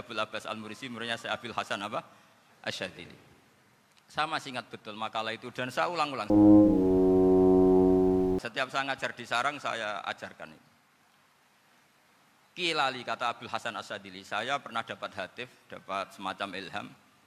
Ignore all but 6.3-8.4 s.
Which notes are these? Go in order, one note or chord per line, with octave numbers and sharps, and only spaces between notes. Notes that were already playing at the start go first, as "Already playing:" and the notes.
Already playing: G#2
F#2